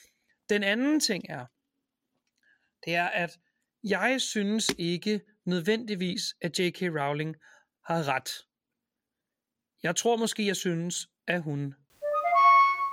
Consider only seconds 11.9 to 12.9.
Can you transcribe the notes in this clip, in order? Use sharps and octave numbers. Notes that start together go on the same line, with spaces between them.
D5
D#6
F5
C#6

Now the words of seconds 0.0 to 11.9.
Den anden ting er, det er, at jeg synes ikke nødvendigvis, at J.K. Rowling har ret. Jeg tror måske, jeg synes, at hun